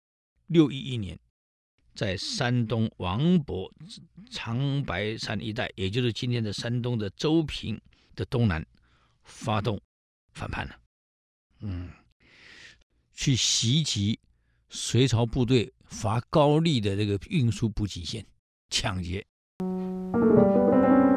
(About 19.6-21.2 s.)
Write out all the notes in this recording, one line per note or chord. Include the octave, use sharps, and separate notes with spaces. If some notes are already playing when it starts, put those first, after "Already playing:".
Already playing: F#3
A#3
A3
G#3
G3
B3
B3
C4
C4
C#4